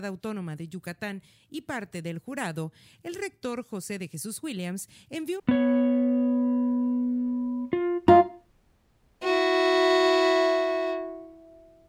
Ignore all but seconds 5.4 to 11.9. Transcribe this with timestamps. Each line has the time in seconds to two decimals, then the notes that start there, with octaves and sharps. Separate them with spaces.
5.49 B3 C#5
7.73 F4
8.08 F4 D#5 A#5
9.23 E4 F#4